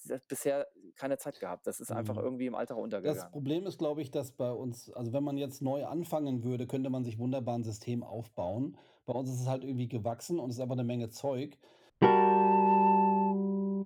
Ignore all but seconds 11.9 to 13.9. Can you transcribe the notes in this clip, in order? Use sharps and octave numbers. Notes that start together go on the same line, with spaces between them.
G3 F#4 A#4 A5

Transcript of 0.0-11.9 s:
bisher keine Zeit gehabt. Das ist einfach Mhm. irgendwie im Alltag Das untergegangen. Problem ist, glaube ich, dass bei uns also, wenn man jetzt neu anfangen würde, könnte man sich wunderbar 'n System aufbauen. Bei uns ist es halt irgendwie gewachsen und es ist einfach 'ne Menge Zeug.